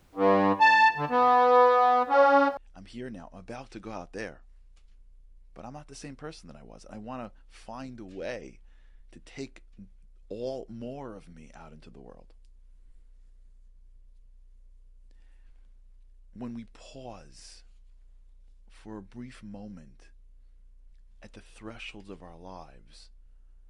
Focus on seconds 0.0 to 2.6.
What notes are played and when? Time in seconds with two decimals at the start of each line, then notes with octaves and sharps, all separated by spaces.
0.15 G2
0.61 A5
0.97 D3
1.10 B3
2.09 C#4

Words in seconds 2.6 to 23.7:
I'm here now. I'm about to go out there. But I'm not the same person that I was. I want to find a way to take all more of me out into the world. When we pause for a brief moment at the thresholds of our lives,